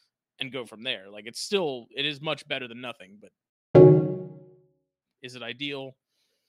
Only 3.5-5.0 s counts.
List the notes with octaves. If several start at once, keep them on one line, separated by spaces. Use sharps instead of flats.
C#2 D#3 F#3 C#4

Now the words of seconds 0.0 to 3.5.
and go from there like it's still it is much better than nothing but